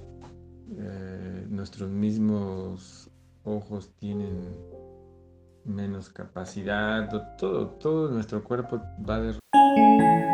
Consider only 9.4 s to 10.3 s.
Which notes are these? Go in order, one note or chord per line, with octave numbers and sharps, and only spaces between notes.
C#4 G#5
A3
E3 G#5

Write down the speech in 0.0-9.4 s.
eh, nuestros mismos ojos tienen menos capacidad, todo, todo nuestro cuerpo va